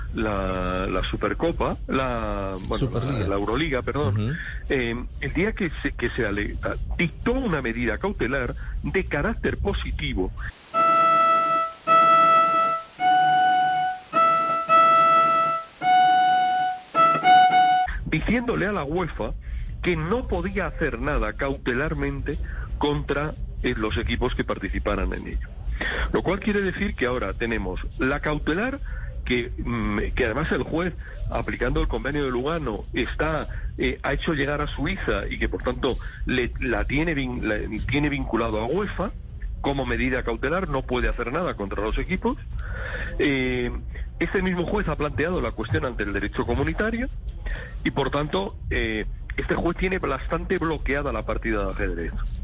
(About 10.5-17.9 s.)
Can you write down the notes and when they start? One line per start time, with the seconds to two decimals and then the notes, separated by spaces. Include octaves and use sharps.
10.75 E5
11.88 E5
13.01 F#5
14.14 E5
14.70 E5
15.83 F#5
16.95 E5
17.24 F#5
17.52 F#5